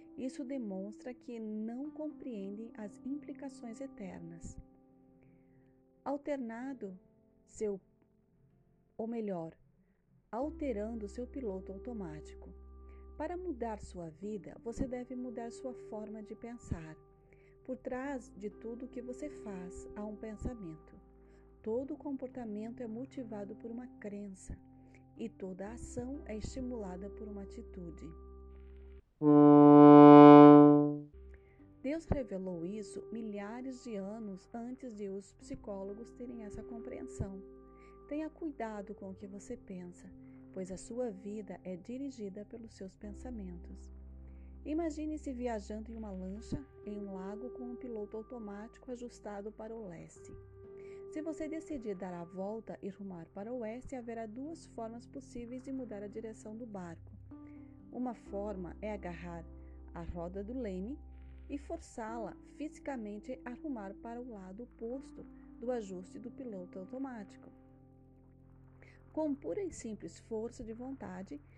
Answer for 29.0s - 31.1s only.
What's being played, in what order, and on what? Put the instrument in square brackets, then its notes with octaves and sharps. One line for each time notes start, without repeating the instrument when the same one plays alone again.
[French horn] D3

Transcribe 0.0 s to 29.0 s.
isso demonstra que não compreendem as implicações eternas. Alternado seu ou melhor, alterando seu piloto automático. Para mudar sua vida, você deve mudar sua forma de pensar. Por trás de tudo que você faz há um pensamento. Todo comportamento é motivado por uma crença e toda ação é estimulada por uma atitude.